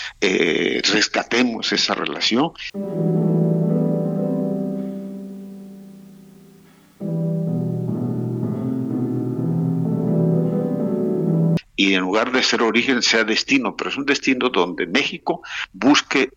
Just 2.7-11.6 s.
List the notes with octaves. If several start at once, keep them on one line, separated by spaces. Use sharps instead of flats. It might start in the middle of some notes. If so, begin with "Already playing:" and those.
G3
F#3
E3
D#3 F#3
A3
E3 G3
A3
G3 B3
C4
G3 B3
E3 G3
B2
A2
B2
A2 C3
B2 D#3
C3 E3
A3
G3
F#3
E3 G3
B3
C4
G3 B3
F#3 A3
D#3
E3
F#3
E3 G3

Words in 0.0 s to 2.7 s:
eh, rescatemos esa relación